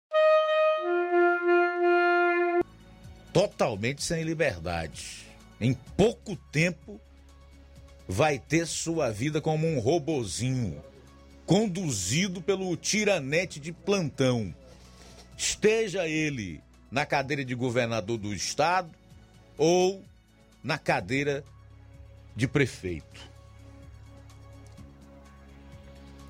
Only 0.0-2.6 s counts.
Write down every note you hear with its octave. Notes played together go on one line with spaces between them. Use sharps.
D#5
D#5
F4
F4
F4
F4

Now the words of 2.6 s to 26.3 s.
totalmente sem liberdade. Em pouco tempo vai ter sua vida como um robozinho, conduzido pelo tiranete de plantão. Esteja ele na cadeira de governador do estado ou na cadeira de prefeito.